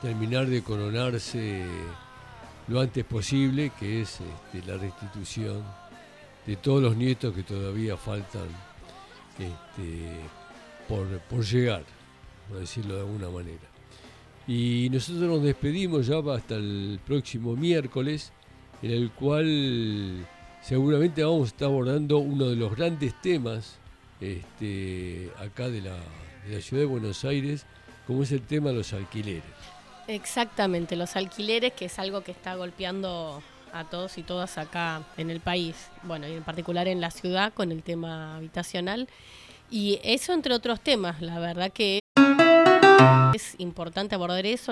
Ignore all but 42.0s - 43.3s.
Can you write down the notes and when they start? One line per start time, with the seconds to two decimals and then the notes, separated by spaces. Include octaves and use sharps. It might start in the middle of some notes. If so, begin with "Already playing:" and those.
42.17 C#4
42.39 E4
42.66 F#4
42.83 G4
42.98 C3